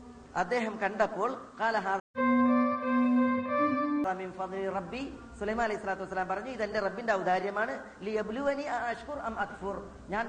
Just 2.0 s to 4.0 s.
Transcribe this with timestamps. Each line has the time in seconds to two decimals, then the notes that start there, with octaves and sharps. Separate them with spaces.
2.16 B3 C5
2.49 D5
2.82 B3 C5
3.15 C5
3.49 D5
3.58 D4
3.69 C4
3.80 D4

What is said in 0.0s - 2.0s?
അദ്ദേഹം കണ്ടപ്പോൾ